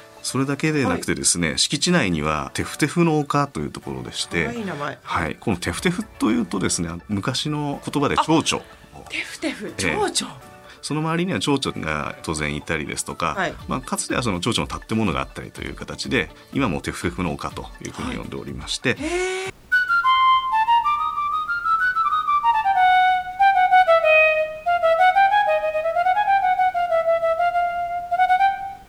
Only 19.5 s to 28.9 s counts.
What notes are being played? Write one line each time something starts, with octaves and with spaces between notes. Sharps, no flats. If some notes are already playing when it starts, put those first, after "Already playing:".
F#6
F6
C6
A5
A#5
D6
D#6
D6
D#6
F6
E6
F#6
E6
D6
D#6
D6
A#5
A5
G5
F#5
G5
F#5
F#5
E5
D#5
F5
E5
F#5
G5
G#5
D#5
D#5
D#5
E5
F5
F#5
G#5
G5
F#5
F#5
F5
E5
E5
E5
F5
F5
F5
F#5
F#5
G5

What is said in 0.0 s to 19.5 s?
はいそれだけでなくてですね、はい、敷地内にはテフテフの丘というところでして、はい、はい、このテフテフというとですね昔の言葉で蝶々。テフテフ蝶々、えーその周りには蝶々が当然いたりですとか、はい、まあ、かつてはその蝶々の建物があったりという形で今もテフテフの丘というふうに呼んでおりまして、はい、